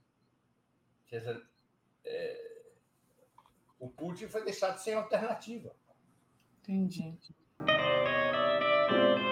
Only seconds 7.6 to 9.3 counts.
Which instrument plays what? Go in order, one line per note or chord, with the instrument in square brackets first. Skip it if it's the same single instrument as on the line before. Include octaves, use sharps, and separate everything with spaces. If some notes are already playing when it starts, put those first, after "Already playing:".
Already playing: [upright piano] E2 C3 D#3 G3
[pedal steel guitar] D#5
C5 D5
C#5 D#5
D5 E5
D5 E5
[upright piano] B2 G#3 C4 F4 [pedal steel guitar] C5 D5
[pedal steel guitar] C5